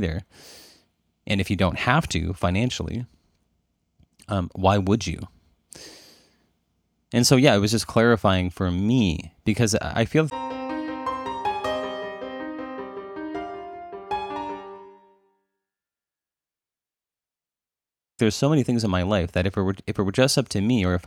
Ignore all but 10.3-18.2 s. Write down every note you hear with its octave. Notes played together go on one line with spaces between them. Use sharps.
C4 A#5
C4
D#4
C4
C4 C6
G3 A#5
G3 G#5
C4 D#5
G3
G3
C4
D#4
C4
G3
G3
D#4
G3 F5
F4
F4
G3
G3 G#5
D4
A#5
G3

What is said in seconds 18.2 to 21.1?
there's so many things in my life that if it were if it were just up to me or if